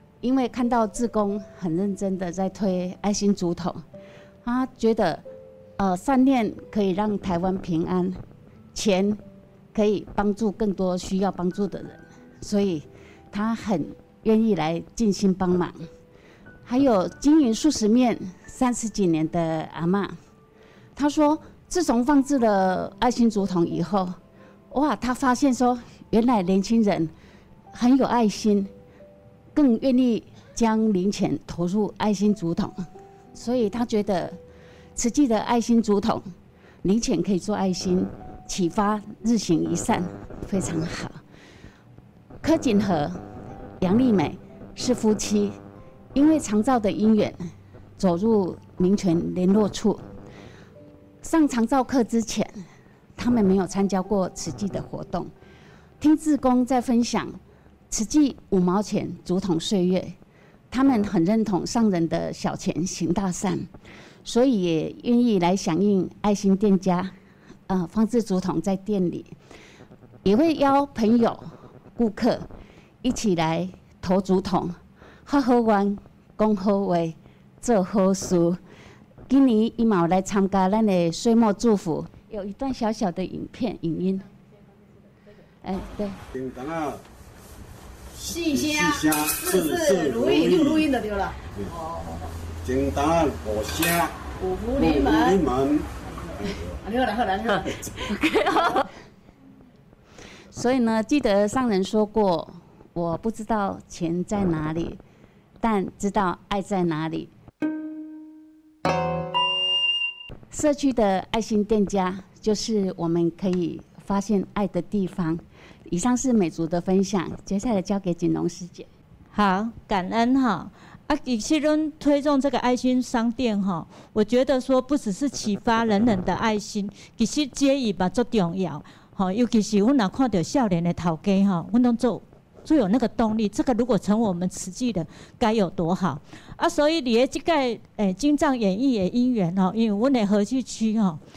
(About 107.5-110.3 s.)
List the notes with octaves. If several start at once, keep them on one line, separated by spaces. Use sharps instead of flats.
D#4
E2 F#3 C5 C#5
B5 F7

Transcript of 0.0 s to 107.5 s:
因为看到志工很认真的在推爱心竹筒，他觉得，呃，善念可以让台湾平安，钱可以帮助更多需要帮助的人，所以他很愿意来尽心帮忙。还有经营素食面三十几年的阿嬷，她说，自从放置了爱心竹筒以后，哇，她发现说，原来年轻人很有爱心，更愿意将零钱投入爱心竹筒，所以她觉得慈济的爱心竹筒，零钱可以做爱心，启发日行一善，非常好。柯景和、杨丽美是夫妻。因为长照的因缘，走入民权联络处。上长照课之前，他们没有参加过慈济的活动。听志工在分享慈济五毛钱竹筒岁月，他们很认同上人的小钱行大善，所以也愿意来响应爱心店家，呃，放置竹筒在店里，也会邀朋友、顾客一起来投竹筒。发好愿，讲好话，做好事。今年伊嘛有来参加咱的岁末祝福，有一段小小的影片、影音。哎，对。叮当啊！细声，事事如意，就录音的对了。哦。叮当， 五声。五福临门。临门。好你，好了，好了。OK。所以呢，记得上人说过，我不知道钱在哪里。但知道爱在哪里，